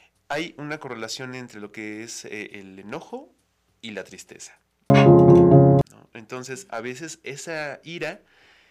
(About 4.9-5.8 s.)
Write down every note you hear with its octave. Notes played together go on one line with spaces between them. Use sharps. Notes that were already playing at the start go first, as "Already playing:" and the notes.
Already playing: C#3 G#3 C6
F2
F2
C#3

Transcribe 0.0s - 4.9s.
hay una correlación entre lo que es eh, el enojo y la tristeza.